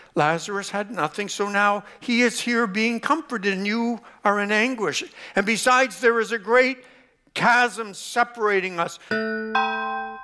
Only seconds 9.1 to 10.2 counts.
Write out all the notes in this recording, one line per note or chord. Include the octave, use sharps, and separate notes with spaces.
A3 F#6
G5 C6 G6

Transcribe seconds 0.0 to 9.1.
Lazarus had nothing. So now he is here being comforted and you are in anguish. And besides, there is a great chasm separating us.